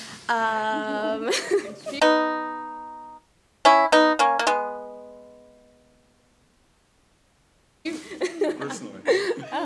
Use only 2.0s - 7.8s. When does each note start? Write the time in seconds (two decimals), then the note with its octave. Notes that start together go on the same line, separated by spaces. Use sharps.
2.01 B3 D#4
3.65 C#4 E4
3.92 B3 D#4
4.19 A#3 C#4
4.39 A#3
4.47 G#3 B3